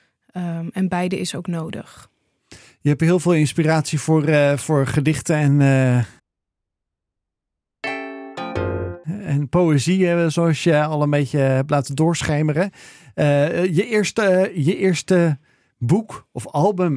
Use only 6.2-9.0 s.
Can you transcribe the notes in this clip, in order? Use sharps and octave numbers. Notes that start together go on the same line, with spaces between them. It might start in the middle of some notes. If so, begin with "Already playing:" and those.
C#4 G4 A4 E5 G5 C#6
F3 A3 C#4 C5 G5
G#1 F#2 F3 F4 C5